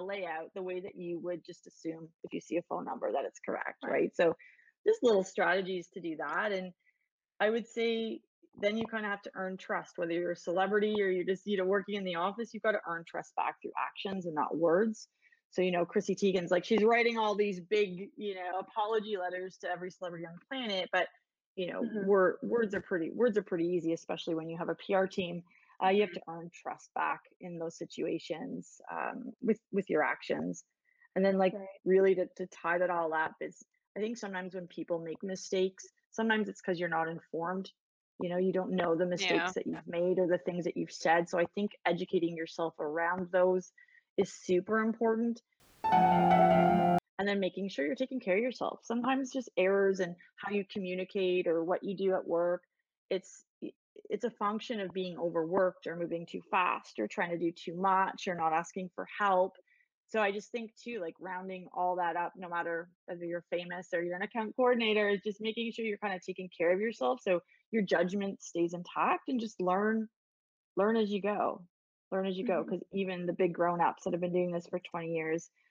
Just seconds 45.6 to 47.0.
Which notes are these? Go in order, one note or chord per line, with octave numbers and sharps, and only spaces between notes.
A5
F3 F#5 G#5
F3 F5 G5
F3 E5 F#5
F3 F5 G5
F3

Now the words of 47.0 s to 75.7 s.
And then making sure you're taking care of yourself. Sometimes just errors and how you communicate or what you do at work it's it's a function of being overworked or moving too fast or trying to do too much or not asking for help so i just think too like rounding all that up no matter whether you're famous or you're an account coordinator is just making sure you're kind of taking care of yourself so your judgment stays intact and just learn learn as you go learn as you go Mhm. because even the big grown-ups that have been doing this for 20 years